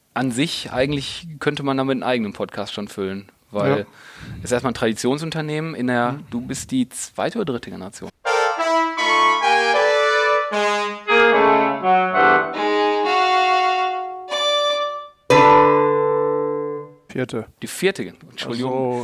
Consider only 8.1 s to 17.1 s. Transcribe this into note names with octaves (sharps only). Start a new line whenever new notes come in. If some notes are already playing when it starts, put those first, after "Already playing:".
A4 A#4 C5 D5 F5 G5
E4
A3 D#4 F4 B5 C#6
A#3 G4 A#4 G5 G#5
A4 B4 D5
G#3
A#3 G#4
C#3 G#3 A3
F#3
E2 G2 A3 C5 F#5
G#3 D#4
F#4 F5
D5 D6
D3 B4